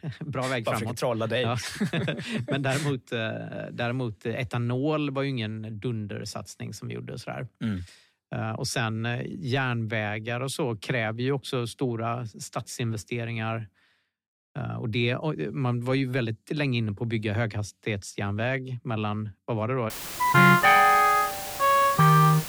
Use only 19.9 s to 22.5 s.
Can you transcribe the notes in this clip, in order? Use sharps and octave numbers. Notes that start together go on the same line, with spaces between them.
B5
C#3 F#3 F4
G#4 D5 F#5 G5
C#5
D#3 G4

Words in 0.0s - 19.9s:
bra väg Bara framåt. trolla dig. Ja. Men däremot, eh, däremot etanol var ju ingen dundersatsning som vi gjorde. Sådär. Mm. Och sen järnvägar och så kräver ju också stora statsinvesteringar. Och det, man var ju väldigt länge inne på att bygga höghastighetsjärnväg mellan, vad var det då?